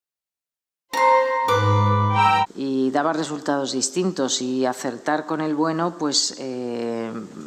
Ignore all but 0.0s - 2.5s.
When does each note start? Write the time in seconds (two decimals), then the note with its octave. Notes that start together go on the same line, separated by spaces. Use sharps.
0.93 C5 A#5 C6
1.48 G#2 B4 D6
2.14 G5 A#5 E6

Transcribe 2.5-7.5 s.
daba resultados distintos. Y acertar con el bueno, pues eh,